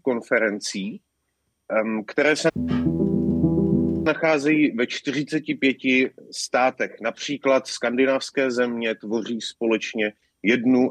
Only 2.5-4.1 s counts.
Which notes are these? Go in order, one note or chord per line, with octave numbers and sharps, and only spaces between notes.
E2
E2
E3
G3
E2
E2
E3
G3
E2